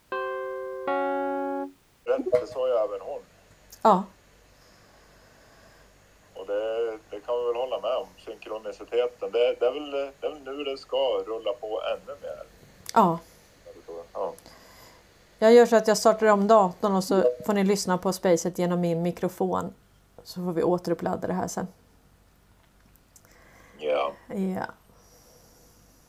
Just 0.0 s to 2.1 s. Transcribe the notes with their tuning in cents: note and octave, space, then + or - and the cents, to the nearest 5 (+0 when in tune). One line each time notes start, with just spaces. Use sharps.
G4 -45 C5 +0
C#4 +0 F#4 +0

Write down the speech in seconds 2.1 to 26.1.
rätt, det sa ju även hon. Ja. Och det, det kan vi väl hålla med om, synkroniciteten. Det, det, är väl, det är väl nu det ska rulla på ännu mer. Ja. Ja. Jag gör så att jag startar om datorn och så får ni lyssna på spacet genom min mikrofon. Så får vi återupladda det här sen. ja. Ja.